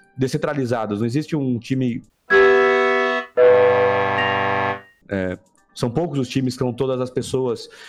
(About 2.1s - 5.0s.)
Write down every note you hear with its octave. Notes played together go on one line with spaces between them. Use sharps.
B3 F#4 G4 E5 E6 G#6
G2 B2 B4 D#5
A#6 F7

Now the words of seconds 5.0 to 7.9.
É, são poucos os times que são todas as pessoas